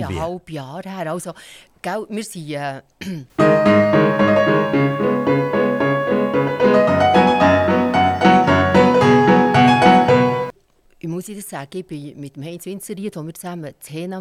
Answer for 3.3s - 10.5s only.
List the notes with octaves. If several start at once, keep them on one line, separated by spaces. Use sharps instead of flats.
D#3 G#3 D#5
G#2 D#5
D#3 G#3 C#5
G#2 C#5
D#5
C#5
D#3 G#3
C#3
G#3 B3
C#3 B4
G#3 B3 C#5
C#3 C#5
G#3 B3
C#3 B4
B4
G#3 B3 B4
D#5
F#2 D#5
F#5
F#3 B3 G#5
G#5
F#2 D#5
F#3 B3
F#2 F#5
F#3 B3 F#5
F#2 C#5
F#3 B3 B4
B4
B2 G#4
F#3 B3
B2 F#5
G#5
F#3 B3 F#5
B2 B4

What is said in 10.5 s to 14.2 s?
ich muss das sagen, ich bin mit dem Heinz Winzeried, wo wir zusammen das Hena